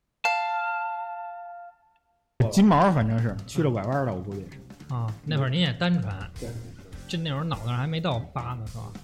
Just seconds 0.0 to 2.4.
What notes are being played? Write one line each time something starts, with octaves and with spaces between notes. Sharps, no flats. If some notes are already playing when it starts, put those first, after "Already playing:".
F5 A5